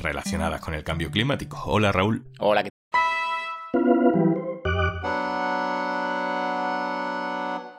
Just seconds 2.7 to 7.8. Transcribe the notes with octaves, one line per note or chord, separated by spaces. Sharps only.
E5 B5 B6
B3 C#4 E4 F4 B4 F5
E3 F#3 G3 E4 G4 B4
C5
F2 G4 D#5 D6 F#6
F#3 B3 D4 F#5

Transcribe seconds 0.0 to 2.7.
relacionadas con el cambio climático. Hola Raúl. Hola, ¿qué